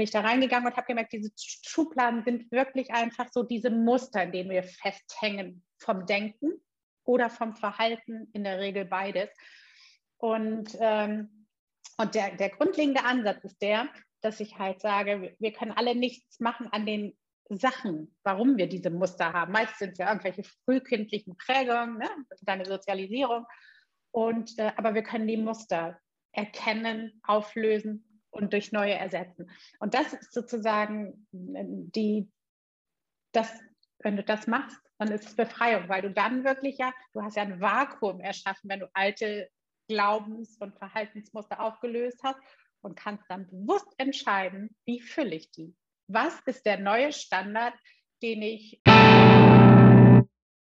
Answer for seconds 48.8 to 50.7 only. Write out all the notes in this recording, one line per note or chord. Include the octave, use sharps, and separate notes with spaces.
B1 G3 A3 A4